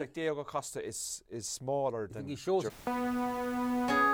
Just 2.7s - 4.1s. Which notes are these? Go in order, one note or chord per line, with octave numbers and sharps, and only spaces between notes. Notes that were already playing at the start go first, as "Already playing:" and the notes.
B3
C#4 G#4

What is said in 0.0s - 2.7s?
that Diego Costa is is smaller than. he's shorter?